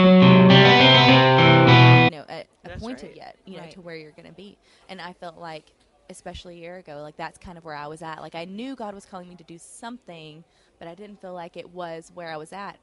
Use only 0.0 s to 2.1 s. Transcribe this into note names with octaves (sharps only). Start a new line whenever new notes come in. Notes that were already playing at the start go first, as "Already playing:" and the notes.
Already playing: F#3
C3
C3 G3
B3
C3 C4
B3
C3 C4
E3
B2 B3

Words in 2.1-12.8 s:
know, uh, appointed right. yet, you know, Right. to where you're going to be. And I felt like, especially a year ago, like that's kind of where I was at. Like I knew God was calling me to do something, but I didn't feel like it was where I was at.